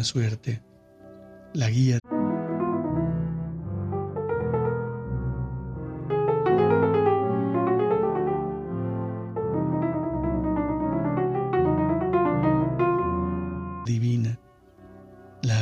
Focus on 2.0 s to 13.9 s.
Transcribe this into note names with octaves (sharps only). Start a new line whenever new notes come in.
G#2 E3 G#3 B3 D#4
E4
E4
F4
E4
D2 C3 E3 D#4
E4
G2 D3 F3
G4
A4
E2 B2 G#3 B3 A#4
A#4
A4
A#4
C2 B2 F#3
F2 C3 D#3
G#4
A4
G#2 E3 A3 C4 F#4
G#4
A#4
A4
G#4
G4
A#2 F#3 A3 C#4
F4
F#4
G#4
D2 D3 F3 A3 A4
G4
F#4
G4
A2 F3 A3 C4
F2 C3 E3 G3 A4
D#4
D#4
E4
D#4
E4
C2 A#2 F#3 D#4
E4
D#4
D#4
D4
D#4
C3 E3 G#3 C#4 D#4
E4
D4
F#4
G4
E2 C#3 F#3 F#4
D#4
D#4
E4
F#4
F4
C2 C3 D#3 F#3 D4
D#4
E4
F4
E2 C#3 F#3 F4